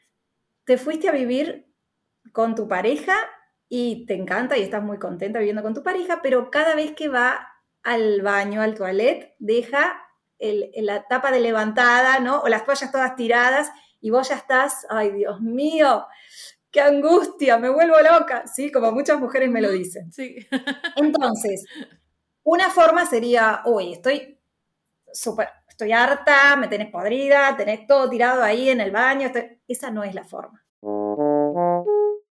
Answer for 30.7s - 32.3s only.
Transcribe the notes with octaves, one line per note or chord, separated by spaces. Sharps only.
G#2
D3
F3
G#4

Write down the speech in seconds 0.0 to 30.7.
te fuiste a vivir con tu pareja y te encanta y estás muy contenta viviendo con tu pareja, pero cada vez que va al baño, al toilet, deja la tapa de levantada, ¿no? O las toallas todas tiradas y vos ya estás, ay Dios mío, qué angustia, me vuelvo loca, ¿sí? Como muchas mujeres me lo dicen. Sí. Entonces, una forma sería, uy, estoy súper, estoy harta, me tenés podrida, tenés todo tirado ahí en el baño. Esa no es la forma.